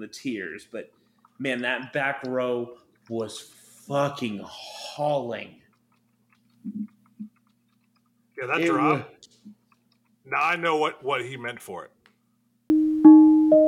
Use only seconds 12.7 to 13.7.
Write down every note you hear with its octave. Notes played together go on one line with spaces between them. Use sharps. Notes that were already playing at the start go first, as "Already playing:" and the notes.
Already playing: D#4
D#4
D#5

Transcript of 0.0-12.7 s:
the tiers, but man, that back row was fucking hauling. yeah, that It drop. wa- Now I know what, what he meant for it.